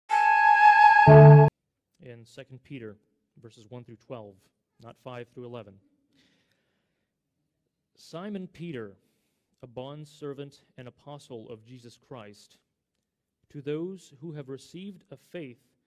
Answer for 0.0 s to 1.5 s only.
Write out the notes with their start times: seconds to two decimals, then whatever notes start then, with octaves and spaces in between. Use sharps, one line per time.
0.10 G#5 A5
1.07 D3 A3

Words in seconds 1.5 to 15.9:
in 2 Peter, verses 1 through 12, not 5 through 11. Simon Peter, a bondservant and apostle of Jesus Christ, to those who have received a faith